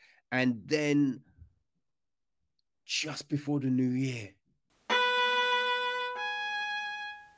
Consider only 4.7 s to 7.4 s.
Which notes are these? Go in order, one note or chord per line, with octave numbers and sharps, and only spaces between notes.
B4
G#5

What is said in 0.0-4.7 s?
And then just before the new year,